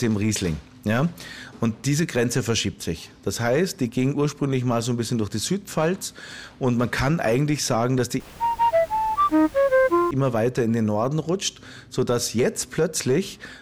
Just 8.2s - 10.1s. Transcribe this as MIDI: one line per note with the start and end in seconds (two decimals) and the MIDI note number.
8.41 8.53 82
8.59 8.68 82
8.72 8.84 76
8.90 9.14 81
9.17 9.27 86
9.31 9.46 63
9.55 9.70 73
9.70 9.86 72
9.90 10.08 65